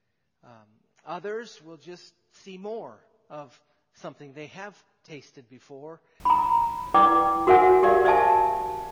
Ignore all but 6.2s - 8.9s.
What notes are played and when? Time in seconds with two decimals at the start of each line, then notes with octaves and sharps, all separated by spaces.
6.25 A#5 B5
6.94 E4 B4 D5 G5 D6
7.47 F#4 A#4 C5 E5 F#5 G#5
7.83 G4 A#4 D5 F5
8.04 C5 D5 E5 F5 G#5 A5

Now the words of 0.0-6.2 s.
Um, others will just see more of something they have tasted before,